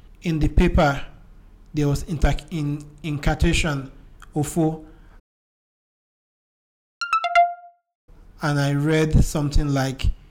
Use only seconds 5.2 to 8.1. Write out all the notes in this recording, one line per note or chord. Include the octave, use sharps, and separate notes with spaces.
F6
E6
F5
F5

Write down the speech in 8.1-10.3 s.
and I read something like,